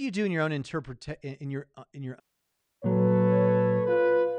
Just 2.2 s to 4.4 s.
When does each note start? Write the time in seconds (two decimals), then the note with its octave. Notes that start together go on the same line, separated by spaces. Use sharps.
2.84 A#2 F#3 A4 B4 C#5
3.86 F4 B4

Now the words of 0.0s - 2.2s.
do you do in your own interpret in your uh, in your